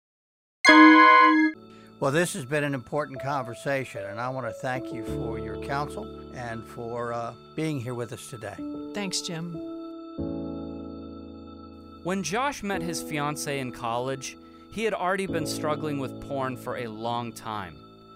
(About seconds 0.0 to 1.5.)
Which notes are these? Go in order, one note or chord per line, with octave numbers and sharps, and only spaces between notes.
D#4 B4 F#5 C6 G#6 C7